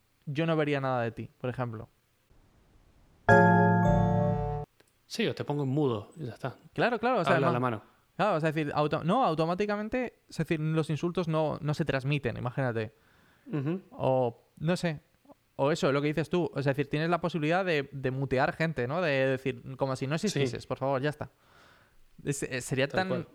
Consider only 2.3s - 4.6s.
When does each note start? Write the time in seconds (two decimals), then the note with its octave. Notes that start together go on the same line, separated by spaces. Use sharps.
3.29 A2 F3 G#4 C#5 F5 G#5 A5 G#6
3.83 G#1 D3 D5 C#6